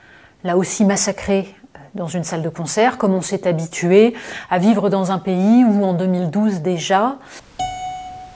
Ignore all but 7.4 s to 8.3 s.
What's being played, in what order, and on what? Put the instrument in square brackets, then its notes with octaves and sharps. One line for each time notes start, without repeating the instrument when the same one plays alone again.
[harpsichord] F#5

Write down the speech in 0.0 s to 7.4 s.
là aussi massacrés euh, dans une salle de concert, comme on s'est habitué à vivre dans un pays où en 2012 déjà